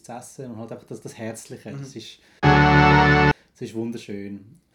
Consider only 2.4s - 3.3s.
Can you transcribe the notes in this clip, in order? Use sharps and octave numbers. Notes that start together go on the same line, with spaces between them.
D2 D3 F#3 G#4
A4
A#4
A4